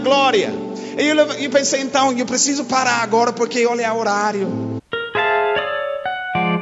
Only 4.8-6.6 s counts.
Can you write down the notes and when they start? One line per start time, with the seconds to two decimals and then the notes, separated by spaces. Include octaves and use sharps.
4.93 A#4
5.15 G#4 C5 E5 F5 A5
5.56 C#5 D5 D#6 E6
6.06 F#5
6.35 F3 G#3 D5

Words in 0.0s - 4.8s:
glória. E eu, eu pensei, então, eu preciso parar agora porque olha o horário.